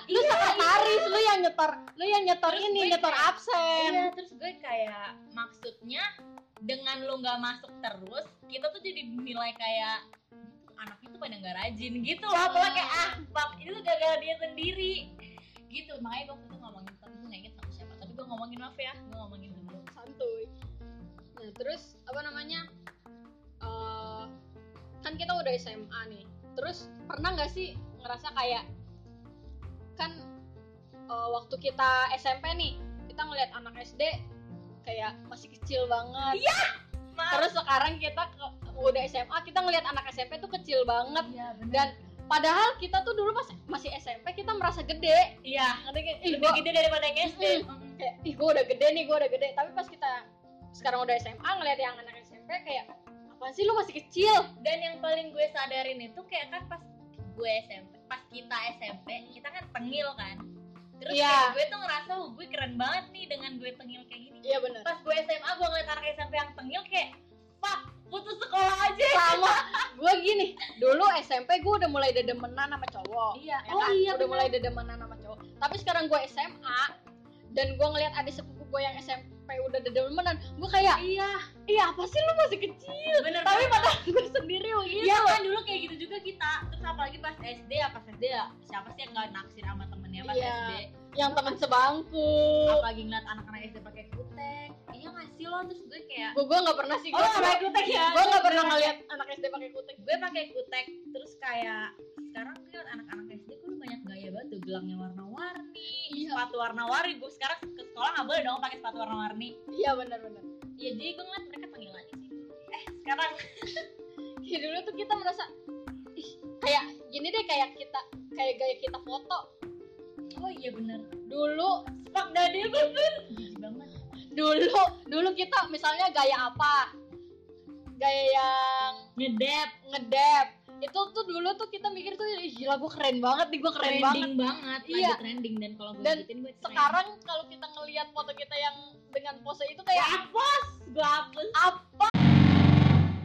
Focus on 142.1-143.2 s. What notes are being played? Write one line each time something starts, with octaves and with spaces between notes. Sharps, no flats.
C#2 F#2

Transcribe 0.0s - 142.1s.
Lu sekretaris lu yang nyetor lu yang nyetor Terus ini nyetor kayak- absen. Iya terus gue kayak Maksudnya dengan lu gak masuk terus Kita tuh jadi nilai kayak Anaknya tuh pada gak rajin gitu loh. Pokoknya kayak ah fuck Itu gagal dia sendiri. Gitu makanya gue itu ngomongin Tapi gue gak inget sama siapa. Tapi gue ngomongin maaf ya Gue ngomongin dulu. Santuy. Nah terus apa namanya eh, kan kita udah SMA nih. Terus pernah nggak sih ngerasa kayak kan eh, waktu kita SMP nih kita ngeliat anak SD kayak masih kecil banget. Maaf. Terus sekarang kita ke, udah SMA kita ngeliat anak SMP tuh kecil banget. Iya bener. Dan padahal kita tuh dulu pas masih SMP kita merasa gede. Iya? Ih, lebih gua- gede daripada yang SD Mm. kayak ih gue udah gede nih gue udah gede. Tapi pas kita sekarang udah SMA ngeliat yang anak SMP kayak apa sih lu masih kecil? Dan yang paling gue sadarin itu kayak kan pas gue SMP pas kita SMP kita kan tengil kan terus Iya. kayak gue tuh ngerasa oh, gue keren banget nih dengan gue tengil kayak gini iya bener pas gue SMA gue ngeliat anak SMP yang tengil kayak fuck putus sekolah aja sama gue gini dulu SMP gue udah mulai dedemenan sama cowok Iya. ya Oh kan? iya, udah bener. mulai dedemenan sama cowok tapi sekarang gue SMA dan gue ngeliat adik sepupu gue yang SMP udah dedemenan gue kayak iya. Iya apa sih lu masih kecil? Bener tapi padahal gue sendiri begitu Iya kan dulu kayak gitu juga kita. Terus apalagi pas SD ya pas SD ya Siapa sih yang gak naksir sama temennya pas Iya. SD yang teman sebangku. Apalagi ngeliat anak-anak SD pakai kutek. Iya gak sih lo? Terus gue kayak gue gue nggak pernah sih Oh gue gak pakai kutek ya? gue nggak pernah ngeliat anak SD pakai kutek. Gue pakai kutek. Terus kayak sekarang gue liat anak-anak banget tuh gelangnya warna-warni. Iya. sepatu warna-warni gue sekarang ke sekolah nggak boleh dong pakai sepatu warna-warni. Iya benar-benar ya jadi gue ngeliat mereka panggil aja sih. Eh sekarang. Ya dulu tuh kita merasa ih kayak gini deh kayak kita kayak gaya kita foto. Oh iya bener dulu spak dadil bener jijik banget. Dulu dulu kita misalnya gaya apa? Gaya yang ngedep. ngedep itu tuh dulu tuh kita mikir tuh "Ih, gila gue keren banget nih gue keren banget trending banget, lagi Iya. trending dan kalau gue Dan ikutin gue keren. sekarang kalau kita ngelihat foto kita yang dengan pose itu kayak hapus gue hapus